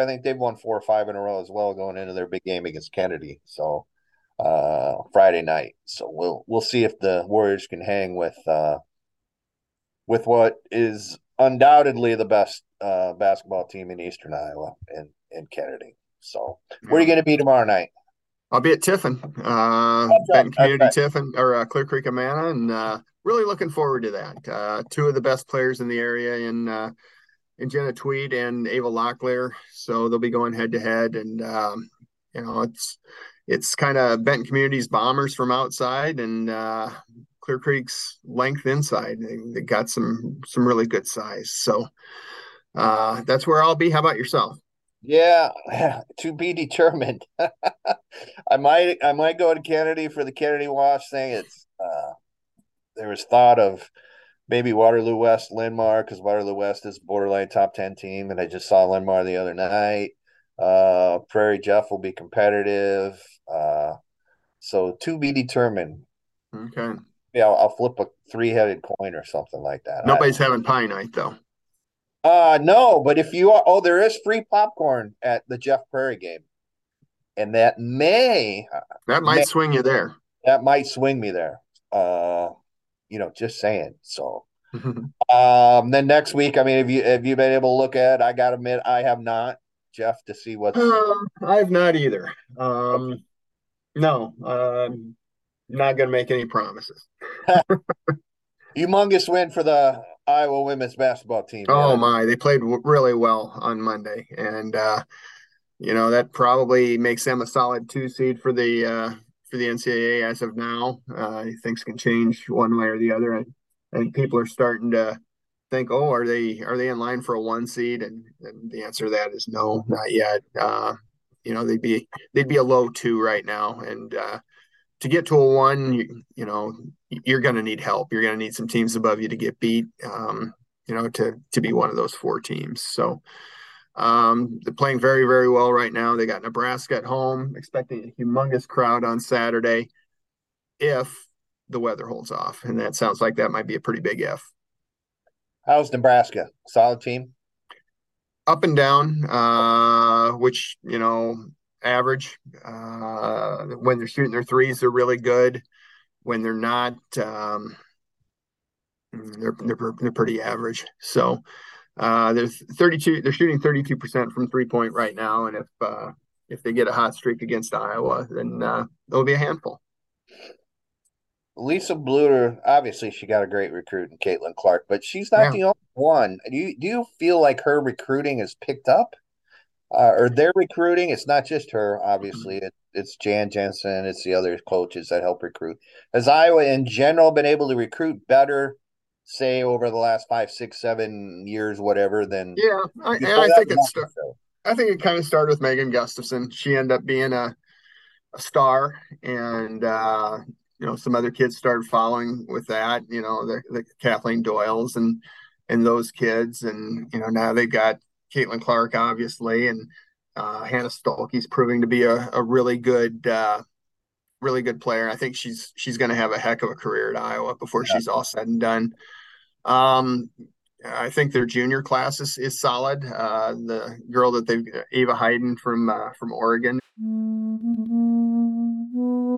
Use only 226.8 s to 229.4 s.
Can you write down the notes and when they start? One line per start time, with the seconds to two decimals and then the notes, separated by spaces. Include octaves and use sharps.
226.98 A3
227.62 A#3
227.75 A3
227.87 A#3
228.92 B3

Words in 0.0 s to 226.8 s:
I think they've won four or five in a row as well, going into their big game against Kennedy. So, uh, Friday night. So we'll we'll see if the Warriors can hang with uh, with what is undoubtedly the best uh, basketball team in Eastern Iowa and in Kennedy. So where are you going to be tomorrow night? I'll be at Tiffin, uh, Benton Community okay. Tiffin or uh, Clear Creek Amana, and uh, really looking forward to that. Uh, two of the best players in the area in uh, in Jenna Tweed and Ava Locklear, so they'll be going head to head, and um, you know it's it's kind of Benton Community's bombers from outside and uh, Clear Creek's length inside. They, they, got some some really good size. So uh, that's where I'll be. How about yourself? Yeah, to be determined. I might I might go to Kennedy for the Kennedy Wash thing. It's uh, there was thought of maybe Waterloo West Linn-Mar because Waterloo West is borderline top ten team, and I just saw Linn-Mar the other night. Uh, Prairie Jeff will be competitive. Uh, so to be determined. Okay. Yeah, I'll, I'll flip a three-headed coin or something like that. Nobody's having pie night though. Uh no, but if you are, oh, there is free popcorn at the Jeff Prairie game, and that may that might may, swing you there. That might swing me there. Uh, you know, just saying. So, um, then next week, I mean, have you have you been able to look at? I got to admit, I have not, Jeff, to see what's. Uh, I have not either. Um, no, um, not going to make any promises. Humongous win for the Iowa women's basketball team. Oh yeah. my, they played w- really well on Monday, and uh, you know that probably makes them a solid two seed for the uh, for the NCAA as of now. Uh, things can change one way or the other. and, I think people are starting to think, oh, are they are they in line for a one seed? And, and the answer to that is no, not yet. Uh, you know, they'd be they'd be a low two right now, and uh, to get to a one, you, you know, you're going to need help. You're going to need some teams above you to get beat. Um, you know, to to be one of those four teams. So um, they're playing very very well right now. They got Nebraska at home, expecting a humongous crowd on Saturday, if the weather holds off, and that sounds like that might be a pretty big if. How's Nebraska? Solid team. Up and down, uh, which you know average. Uh, when they're shooting their threes, they're really good. When they're not, um, they're, they're they're pretty average. So uh, there's 32. They're shooting 32 percent from three point right now, and if uh, if they get a hot streak against Iowa, then uh, it'll be a handful. Lisa Bluder, obviously, she got a great recruit in Caitlin Clark, but she's not yeah. the only one. Do you do you feel like her recruiting has picked up? uh, or they're recruiting. It's not just her, obviously. It, it's Jan Jensen. It's the other coaches that help recruit. Has Iowa in general been able to recruit better, say over the last five, six, seven years, whatever? Than yeah, I, I think it's. I think it kind of started with Megan Gustafson. She ended up being a, a star, and uh, you know some other kids started following with that. You know the, the Kathleen Doyle's and and those kids, and you know now they've got Caitlin Clark, obviously, and uh, Hannah Stuelke's proving to be a, a really good, uh, really good player. I think she's she's going to have a heck of a career at Iowa before yeah. she's all said and done. Um, I think their junior class is, is solid. Uh, the girl that they've Ava Heiden from uh, from Oregon